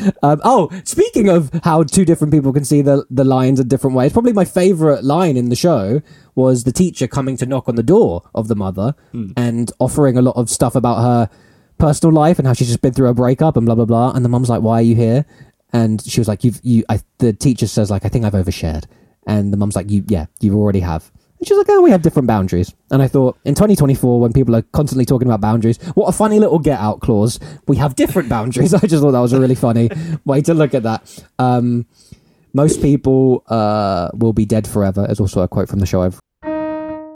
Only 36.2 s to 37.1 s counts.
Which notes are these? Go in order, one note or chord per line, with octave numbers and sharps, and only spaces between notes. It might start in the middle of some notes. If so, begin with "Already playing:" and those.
D#4